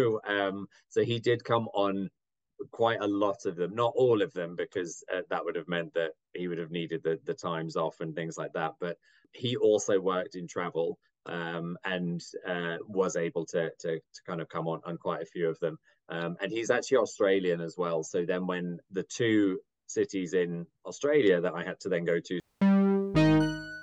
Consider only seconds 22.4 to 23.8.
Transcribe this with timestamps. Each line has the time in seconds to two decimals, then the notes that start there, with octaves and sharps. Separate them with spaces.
22.61 G3
23.14 G#1 D#3 D#4 D#5
23.40 F#6